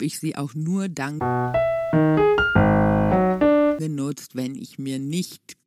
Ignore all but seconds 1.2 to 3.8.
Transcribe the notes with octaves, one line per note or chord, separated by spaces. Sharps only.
B2
E5
D#3
G#4
F6
G#1
F#3
D4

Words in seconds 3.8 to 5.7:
genutzt, wenn ich mir nicht